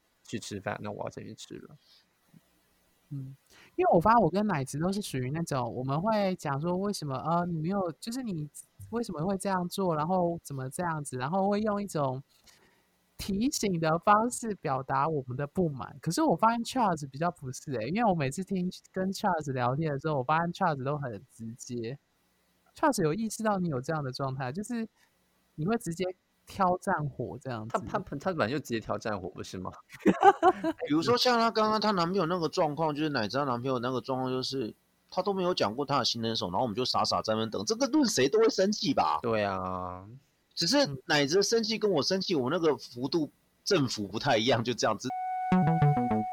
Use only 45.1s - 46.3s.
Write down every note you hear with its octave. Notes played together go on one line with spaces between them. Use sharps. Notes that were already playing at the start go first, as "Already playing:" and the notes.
Already playing: F#5
F#3
D3
E3
D3
B2
A2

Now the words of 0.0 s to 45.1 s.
去吃饭。那我要先去吃了。嗯，因为我发现我跟奶子都是属于那种，我们会讲说为什么呃你没有，就是你为什么会这样做，然后怎么这样子，然后会用一种。提醒的方式表达我们的不满，可是我发现 Charles 比较不是诶，因为我每次听跟 Charles 聊天的时候，我发现 Charles 都很直接。Charles 有意识到你有这样的状态，就是 你会直接挑战火这样子。他他他本来就直接挑战火，不是吗？比如说像她刚刚她男朋友那个状况，就是奶子她男朋友那个状况，就是他都没有讲过他的新人手，然后我们就傻傻在那等，这个论谁都会生气吧？对啊。只是奶子生气跟我生气，我那个幅度振幅不太一样，就这样子。